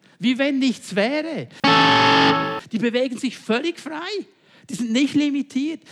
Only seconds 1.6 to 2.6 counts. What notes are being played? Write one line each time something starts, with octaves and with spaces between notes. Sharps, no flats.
C#4 A4